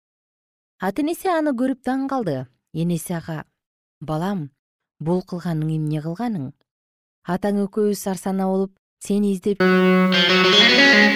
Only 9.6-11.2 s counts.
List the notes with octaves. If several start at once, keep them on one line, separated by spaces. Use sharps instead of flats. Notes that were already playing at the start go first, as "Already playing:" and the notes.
Already playing: F#3
F3
F#3
F#3
G#3
A#3
B3
C#4
G#3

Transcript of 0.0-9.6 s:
Ата энеси аны көрүп таң калды. Энеси ага балам бул кылганың эмне кылганың? Атаң экөөбүз сарсанаа болуп сени издеп